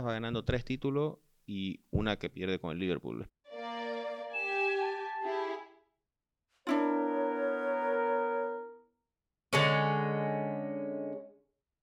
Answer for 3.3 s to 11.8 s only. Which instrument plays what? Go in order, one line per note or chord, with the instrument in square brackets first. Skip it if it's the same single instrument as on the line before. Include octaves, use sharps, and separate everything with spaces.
[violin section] A#3 D5
[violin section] G4 G#5 [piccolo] E7
[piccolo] A5
[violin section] E4 G4 G#4
[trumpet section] B3 A#4 [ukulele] D4 E4 F4 [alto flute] C#5
[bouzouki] D3 G#3 C#4